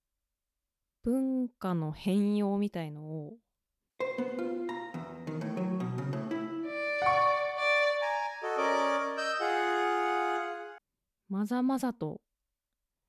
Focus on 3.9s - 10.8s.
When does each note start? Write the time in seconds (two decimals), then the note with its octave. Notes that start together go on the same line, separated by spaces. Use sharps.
4.00 C5
4.18 B3
4.39 F4
4.69 A#5
4.94 E2
5.27 D#3
5.41 A2
5.57 F#3
5.80 B2
5.98 C#3
6.13 A2
6.31 E4
6.67 D5
7.02 F#5 C#6
7.58 D5
8.02 G#5 A#5
8.43 F#4 A4 D#5
8.57 C#4 A#4 D5 D#5 D6
9.18 D#5 E6 G6
9.40 F4 G#4 F#5